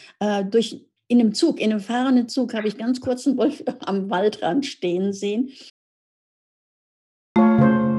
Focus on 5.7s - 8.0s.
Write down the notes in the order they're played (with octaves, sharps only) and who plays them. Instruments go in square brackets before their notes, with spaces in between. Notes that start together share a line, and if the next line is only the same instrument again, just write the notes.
[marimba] A3 [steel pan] F4 C#5
[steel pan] C#3 C5